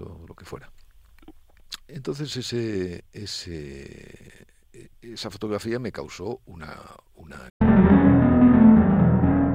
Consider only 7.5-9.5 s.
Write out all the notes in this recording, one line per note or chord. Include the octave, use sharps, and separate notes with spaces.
E1 A3
G3
F#3
E2 G3
C#4
B2
B3
E1
B3
E1 A3
E2 G3
E3
B2 F#3
E1 C#4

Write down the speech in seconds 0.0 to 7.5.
o lo que fuera. Entonces ese, ese, esa fotografía me causó una, una